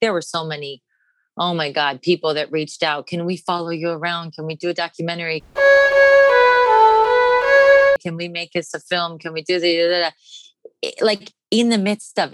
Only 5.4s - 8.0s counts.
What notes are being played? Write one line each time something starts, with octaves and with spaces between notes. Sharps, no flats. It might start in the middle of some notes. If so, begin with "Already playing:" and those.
C#5
C#5
B4
A4
B4
C#5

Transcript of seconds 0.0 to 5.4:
there were so many oh my god people that reached out can we follow you around? Can we do a documentary?